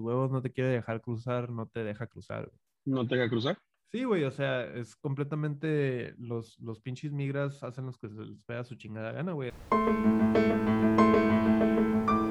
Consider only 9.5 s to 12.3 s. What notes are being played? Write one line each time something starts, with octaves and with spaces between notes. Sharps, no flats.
A3 C6
A3
A2
A2
A3
A3
A2
A2
A3 C6
A3
A2
A2
A3
A3
A2
A2 D6